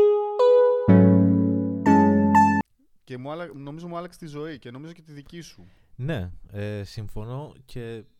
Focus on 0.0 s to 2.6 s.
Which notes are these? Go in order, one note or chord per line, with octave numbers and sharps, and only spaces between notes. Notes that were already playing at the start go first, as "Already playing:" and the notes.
Already playing: G#4
B4
G#2 F#3 A3 C#4
F#2 E3 G#3 C#4 A5
A5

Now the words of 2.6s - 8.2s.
Και μου, νομίζω μου άλλαξε τη ζωή και νομίζω και τη δική σου. Ναι, ε, συμφωνώ και